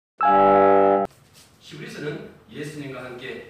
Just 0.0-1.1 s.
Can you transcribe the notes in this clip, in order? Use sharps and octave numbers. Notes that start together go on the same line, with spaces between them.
G2 F5 G#5 E6